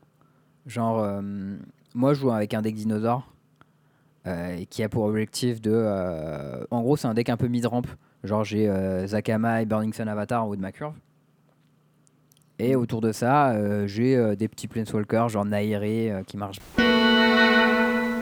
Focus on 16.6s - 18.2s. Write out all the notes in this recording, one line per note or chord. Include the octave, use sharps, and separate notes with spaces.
A3 A#3 F#4 B4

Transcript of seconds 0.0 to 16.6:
Genre, moi, je joue avec un deck dinosaure qui a pour objectif de. en gros, c'est un deck un peu mid-ramp. Genre, j'ai Zakama et Burning Sun Avatar en haut de ma curve. Et autour de ça, euh, j'ai euh, des petits planeswalkers, genre Nairi euh, qui marchent